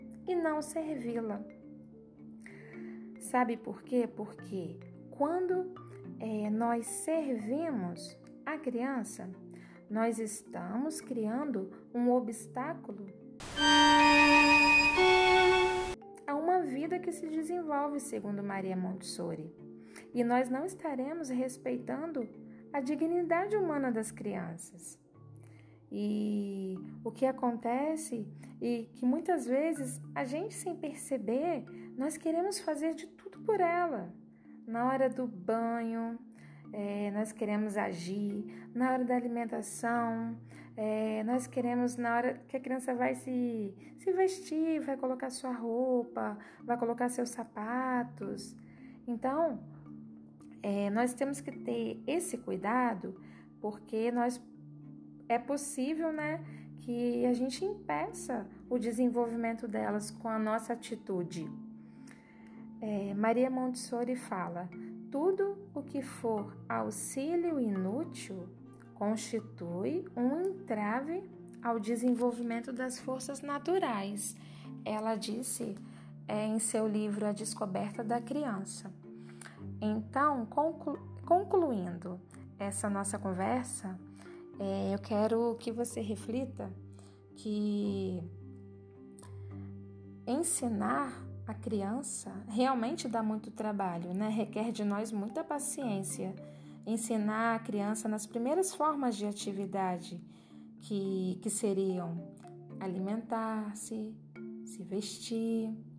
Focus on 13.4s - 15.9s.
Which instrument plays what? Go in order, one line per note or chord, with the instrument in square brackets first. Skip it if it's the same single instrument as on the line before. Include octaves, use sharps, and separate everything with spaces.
[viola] D4 A#5 [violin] G6
[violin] D#7
[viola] F#4 [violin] A5 C#6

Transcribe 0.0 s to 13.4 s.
e não servi-la. Sabe por quê? Porque quando é, nós servimos a criança, nós estamos criando um obstáculo